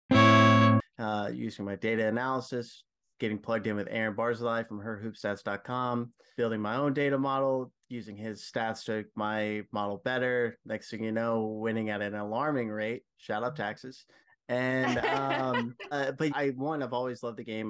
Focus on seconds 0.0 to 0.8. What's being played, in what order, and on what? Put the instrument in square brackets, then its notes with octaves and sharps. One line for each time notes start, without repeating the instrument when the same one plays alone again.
[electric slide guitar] A2 C4 [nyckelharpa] E4 C#5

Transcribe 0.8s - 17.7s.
uh, using my data analysis, getting plugged in with Aaron Barzilai from herhoopstats.com, building my own data model, using his stats to make my model better. Next thing you know, winning at an alarming rate. Shout out taxes. And um, uh, but I one, I've always loved the game.